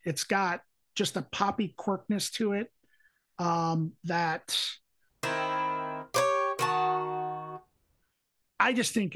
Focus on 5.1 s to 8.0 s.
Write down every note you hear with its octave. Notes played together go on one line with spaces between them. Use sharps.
D#3 C4 E4
G4 C5 C#5
D#3 F#4 A5